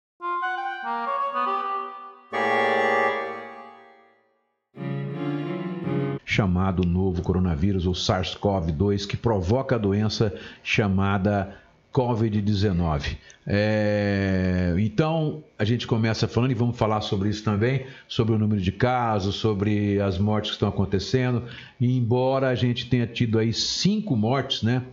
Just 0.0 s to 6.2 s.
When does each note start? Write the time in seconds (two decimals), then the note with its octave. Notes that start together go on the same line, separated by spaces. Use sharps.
0.22 F4
0.42 F#5
0.57 G5
0.85 A#3
1.06 C#5
1.19 C#5
1.34 B3
1.46 G4
2.33 A2 A#3 G4 G#4 D5 C#6
4.75 C#3 F3 G3
5.11 D3 C#4 F4
5.45 E3 F#3
5.83 G2 C#3 F3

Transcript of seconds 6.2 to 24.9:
chamado novo coronavírus ou SARS-CoV-2 que provoca a doença chamada Covid-19. É, então, a gente começa falando, e vamos falar sobre isso também, sobre o número de casos, sobre as mortes que estão acontecendo. E embora a gente tenha tido aí cinco mortes, né?